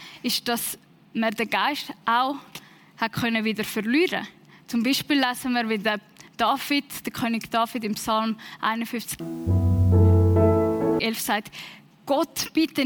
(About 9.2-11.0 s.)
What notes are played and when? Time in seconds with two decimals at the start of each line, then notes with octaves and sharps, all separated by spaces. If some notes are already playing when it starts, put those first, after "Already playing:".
Already playing: E3 B3 E4
9.46 F#2 E3 B3 E4
9.62 F#2
9.77 F#2
9.91 E3 A3 E4 A4 E5
10.36 E3 A3 E4 A4 E5
10.80 E3 B3 E4 A4 C#5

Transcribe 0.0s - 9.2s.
ist, dass man den Geist auch hat wieder verlieren Zum Beispiel lesen wir, wie der David, der König David im Psalm 51,